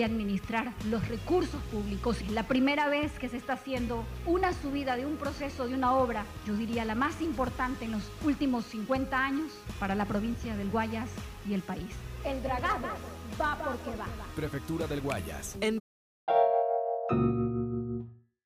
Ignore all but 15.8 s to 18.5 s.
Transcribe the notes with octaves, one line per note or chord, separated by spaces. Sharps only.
A#4 C#5 E5 F5 G5
C#2 A#2 A#3 F#4 D#6 E6